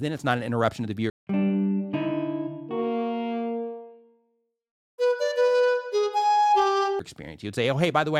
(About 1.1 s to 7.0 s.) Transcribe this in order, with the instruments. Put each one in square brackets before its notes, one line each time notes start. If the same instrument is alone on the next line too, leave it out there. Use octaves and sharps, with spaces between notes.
[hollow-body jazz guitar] G3 D4
D3 D#4 E4
[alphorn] A#3 [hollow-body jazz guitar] F#4
[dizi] B4
D5
B4
G#4
G#5
G4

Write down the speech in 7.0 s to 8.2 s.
experience. You'd say, oh, hey, by the way,